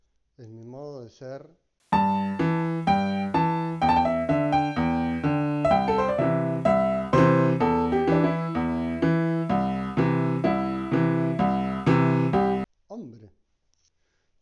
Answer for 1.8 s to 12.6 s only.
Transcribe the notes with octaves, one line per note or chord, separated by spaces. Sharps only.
G2 A5
E3
G2 G5
E3 A5
E2 G5
A5
G5
E5
D3 E5
G5
E2
D3
E5
C2 G5
A4
C5
D5
C3 E3 E5
C2 E5
C3 E3 C5
E2 A4
G4
E3 D4
E4
E2
E3
C2
C3 E3
C2 E4
C3 E3
C2
C3 E3
C2 G4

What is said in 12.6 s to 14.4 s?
hombre.